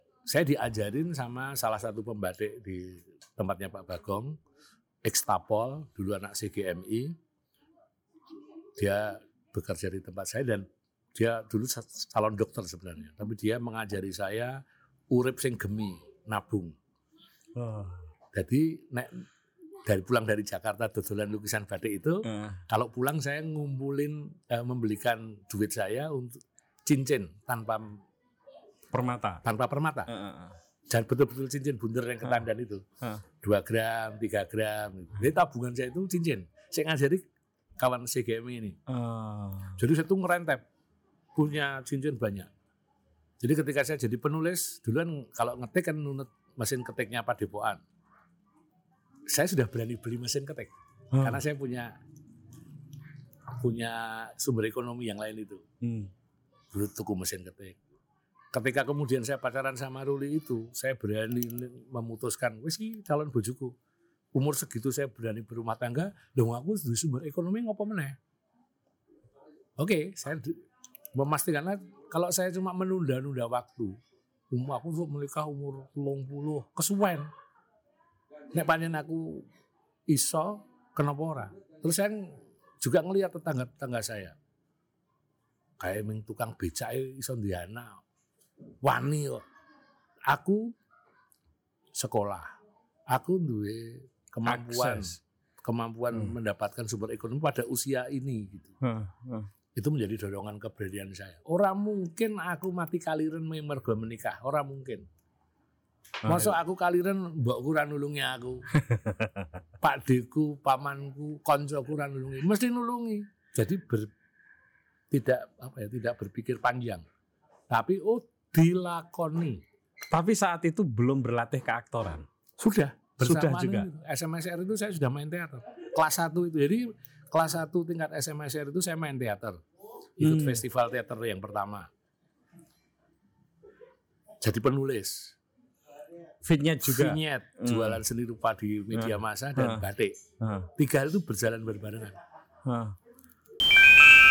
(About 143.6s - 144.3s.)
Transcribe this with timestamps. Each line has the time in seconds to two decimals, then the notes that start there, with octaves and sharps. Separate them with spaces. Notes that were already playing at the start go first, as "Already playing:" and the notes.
Already playing: G7
143.71 D7
143.76 G6
143.83 D#7
143.98 E6 E7
144.11 F7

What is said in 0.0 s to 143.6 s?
saya diajarin sama salah satu pembatik di tempatnya Pak Bagong, ekstapol, dulu anak CGMI. Dia bekerja di tempat saya dan dia dulu calon dokter sebenarnya, tapi dia mengajari saya urip sing gemi, nabung. Oh. Jadi nek dari pulang dari Jakarta dodolan lukisan batik itu, Eh, kalau pulang saya ngumpulin eh, membelikan duit saya untuk cincin tanpa permata. tanpa permata. Eh. Dan betul-betul cincin bundar yang ketandan itu. Eh. 2 gram, 3 gram. Jadi tabungan saya itu cincin. Saya ngajari kawan CGM ini. Eh, Jadi saya tuh ngerentep. Punya cincin banyak. Jadi ketika saya jadi penulis, duluan kalau ngetik kan nunut mesin ketiknya Padepokan. Saya sudah berani beli mesin ketik. Hmm. Karena saya punya punya sumber ekonomi yang lain itu. hmm. Dulu tuku mesin ketik. Ketika kemudian saya pacaran sama Ruli itu, saya berani memutuskan, wis calon bojoku. Umur segitu saya berani berumah tangga, dong aku sumber ekonomi ngopo meneh. Oke, saya di- memastikan kalau saya cuma menunda-nunda waktu, umur aku untuk menikah umur 30, kesuwen. Nek panjen aku iso kenapa ora? Terus saya juga ngelihat tetangga-tetangga saya. Kayak ming tukang becak iso duwe anak. Wani kok. Aku sekolah. Aku duwe kemampuan Akses. kemampuan mendapatkan sumber ekonomi pada usia ini gitu. Eh, eh. Itu menjadi dorongan keberanian saya. Orang mungkin aku mati kaliren mergo menikah, orang mungkin. Masuk aku kaliren mbokku ra nulungi aku. Pak Deku, pamanku, koncoku ra nulungi. Mesti nulungi. Jadi ber- tidak apa ya, tidak berpikir panjang. Tapi oh dilakoni. Tapi saat itu belum berlatih keaktoran. Sudah. Sudah juga. SMSR itu saya sudah main teater. Kelas 1 itu. Jadi kelas 1 tingkat SMSR itu saya main teater. Ikut Hmm. festival teater yang pertama. Jadi penulis. Fitnya juga. Vignette, jualan seni rupa di media massa dan batik. Eh, Tiga itu berjalan berbarengan. eh.